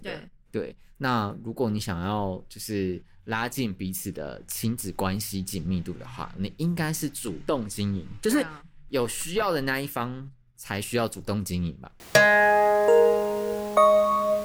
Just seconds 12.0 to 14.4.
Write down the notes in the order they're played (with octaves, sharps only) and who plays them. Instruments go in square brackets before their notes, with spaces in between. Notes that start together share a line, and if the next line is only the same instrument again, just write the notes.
[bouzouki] G#3
[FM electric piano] A#4
D#5 C#6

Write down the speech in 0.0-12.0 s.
对，对，那如果你想要就是拉近彼此的亲子关系紧密度的话，你应该是主动经营，就是有需要的那一方才需要主动经营吧。